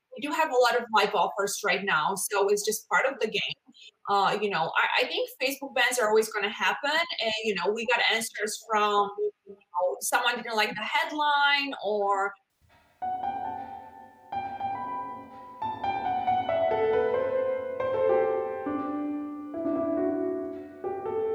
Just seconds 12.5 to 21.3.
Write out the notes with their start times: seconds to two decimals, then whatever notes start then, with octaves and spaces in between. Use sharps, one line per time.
13.02 F#5
13.23 G5
13.44 A5
14.32 G5
14.60 G5
14.75 B5
15.62 A5
15.84 G5
16.05 F#5
16.27 F#5
16.49 E5
16.71 A4
16.93 B4
17.14 C5
17.80 C5
17.94 A4
18.09 G4
18.66 D4
19.54 E4
19.65 D4
19.76 E4
19.97 F#4
20.84 G4
21.06 A4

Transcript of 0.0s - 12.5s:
we do have a lot of live offers right now, so it's just part of the game. Uh, you know, I, I, think Facebook bans are always going to happen, and you know, we got answers from you know, someone didn't like the headline or